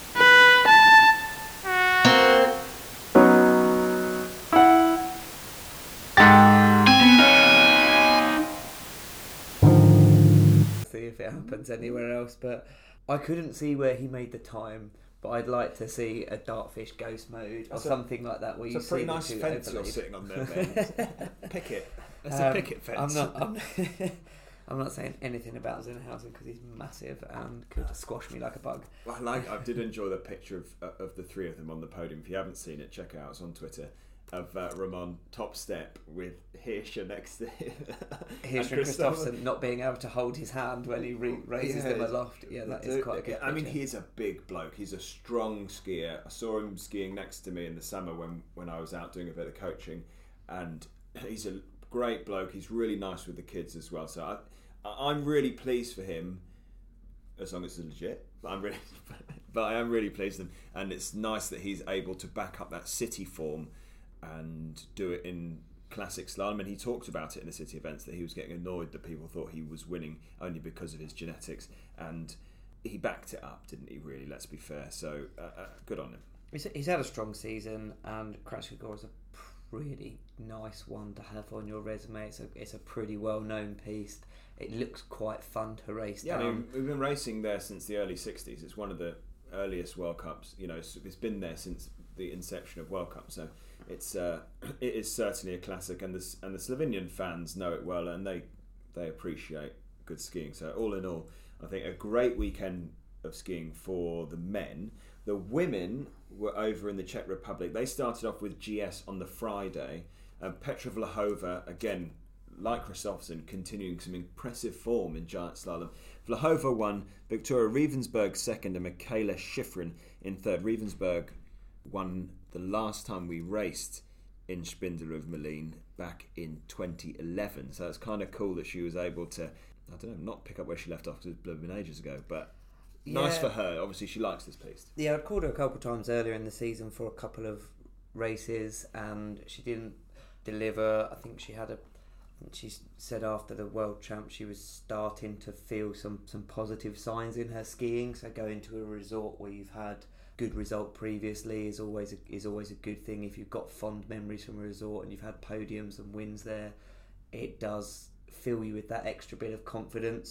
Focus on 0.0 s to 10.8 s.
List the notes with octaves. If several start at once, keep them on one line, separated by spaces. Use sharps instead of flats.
B4
A5
F#4
A#3 C4
F#3 B3 C#4 D#4
E4 F#5
G#2 G4 A4 F#5 A6
C4 G#5
B3
D#4 B4 C#5 F5
G#2 D3 D#3 F3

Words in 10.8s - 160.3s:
see if it happens anywhere else. But I couldn't see where he made the time. But I'd like to see a dartfish ghost mode or That's a- something like that where It's you a pretty see the nice two fence you're overlaid. sitting on there, picket. That's Um, a picket fence. I'm not. I'm, I'm not saying anything about Zenhäusern because he's massive and could squash me like a bug. Well, I like. I did enjoy the picture of of the three of them on the podium. If you haven't seen it, check it out. It's on Twitter. Of uh, Ramon top step with Hirscher next to him. Here's And Kristoffersen not being able to hold his hand when he re- raises Yeah, them aloft. Yeah, that is quite a good. I mean, he's a big bloke. He's a strong skier. I saw him skiing next to me in the summer when when I was out doing a bit of coaching, and he's a great bloke. He's really nice with the kids as well. So I, I'm really pleased for him, as long as it's legit. But I'm really, but I am really pleased with him, and it's nice that he's able to back up that city form and do it in classic slalom. And he talked about it in the city events that he was getting annoyed that people thought he was winning only because of his genetics, and he backed it up, didn't he? Really, let's be fair. So uh, uh, good on him. He's, had a strong season, and Kranjska Gora is a pretty nice one to have on your resume. It's a, it's a pretty well known piece. It looks quite fun to race Yeah, I mean, we've been racing there since the early '60s. It's one of the earliest World Cups. You know, it's, it's been there since the inception of World Cup. So it's uh, it is certainly a classic, and the and the Slovenian fans know it well, and they they appreciate good skiing. So all in all, I think a great weekend of skiing for the men. The women were over in the Czech Republic. They started off with GS on the Friday, and Petra Vlhova again like Kristoffersen, continuing some impressive form in giant slalom. Vlhova won, Viktoria Rebensburg second, and Mikaela Shiffrin in third. Ravensberg won the last time we raced in Špindlerův Mlýn back in 2011. So it's kind of cool that she was able to, I don't know, not pick up where she left off because it's blown ages ago, but nice for her. Obviously, she likes this piece. Yeah, I'd called her a couple of times earlier in the season for a couple of races, and she didn't deliver. I think she had a. She said after the world champ, she was starting to feel some some positive signs in her skiing. So going to a resort where you've had good result previously is always a, is always a good thing. If you've got fond memories from a resort and you've had podiums and wins there, it does fill you with that extra bit of confidence.